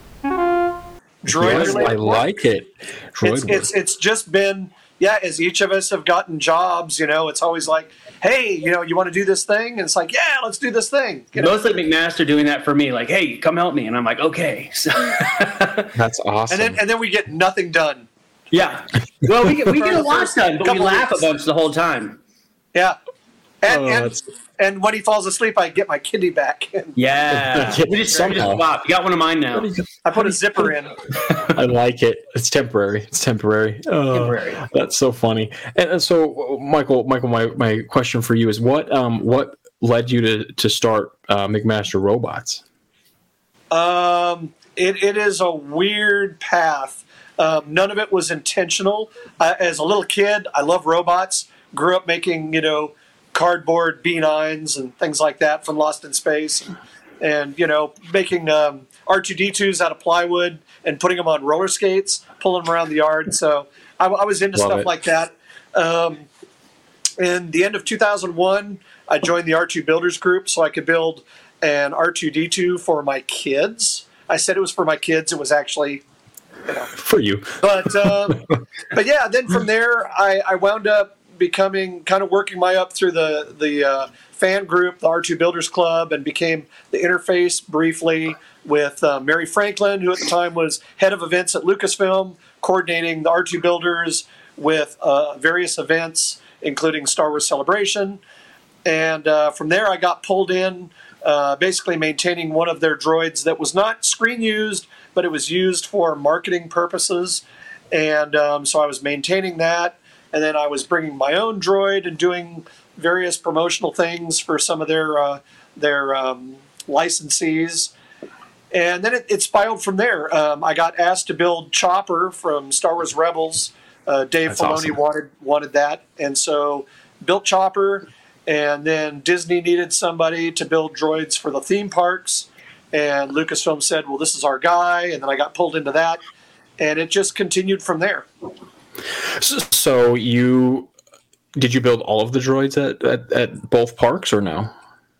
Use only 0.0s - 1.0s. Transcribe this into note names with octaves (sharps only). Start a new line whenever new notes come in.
C#4
F#4
F4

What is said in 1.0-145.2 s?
Droid yes, I like it. Droid it's, work. it's it's just been yeah. As each of us have gotten jobs, you know, it's always like hey, you know, you want to do this thing? And it's like, yeah, let's do this thing. You know? Mostly McMaster doing that for me, like, hey, come help me, and I'm like, okay. So that's awesome. And then and then we get nothing done. Yeah. Well, we get, we get a lot done, but we laugh weeks. a bunch the whole time. Yeah. And, oh, and, and, when he falls asleep, I get my kidney back. yeah. we just somehow. swap. You got one of mine now. I put a zipper in. I like it. It's temporary. It's temporary. Oh, temporary. That's so funny. And, and, so, Michael, Michael, my, my question for you is what um what led you to to start uh, McMaster Robots? Um, it, it is a weird path. Um, none of it was intentional. Uh, as a little kid, I love robots. Grew up making you know cardboard B9s and things like that from Lost in Space, and, and you know, making um, R2D2s out of plywood and putting them on roller skates, pulling them around the yard. So I, I was into Love stuff it. like that. Um, in the end of 2001, I joined the R2 Builders Group so I could build an R2D2 for my kids. I said it was for my kids. It was actually For you. but um, but yeah, then from there, I, I wound up becoming kind of working my up through the the uh, fan group, the R2 Builders Club, and became the interface briefly with uh, Mary Franklin, who at the time was head of events at Lucasfilm, coordinating the R2 Builders with uh, various events, including Star Wars Celebration. And uh, from there, I got pulled in, uh, basically maintaining one of their droids that was not screen used, but it was used for marketing purposes. And um, so I was maintaining that. And then I was bringing my own droid and doing various promotional things for some of their uh, their um, licensees. And then it, it spiraled from there. Um, I got asked to build Chopper from Star Wars Rebels. Uh, Dave That's Filoni awesome. wanted wanted that, and so built Chopper. And then Disney needed somebody to build droids for the theme parks, and Lucasfilm said, "Well, this is our guy." And then I got pulled into that, and it just continued from there. So, so you did you build all of the droids at, at, at both parks or no?